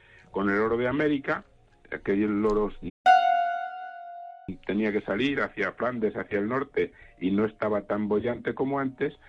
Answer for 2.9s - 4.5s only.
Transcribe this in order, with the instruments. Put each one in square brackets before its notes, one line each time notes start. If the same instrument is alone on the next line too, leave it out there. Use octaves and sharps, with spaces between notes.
[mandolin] F5 F#5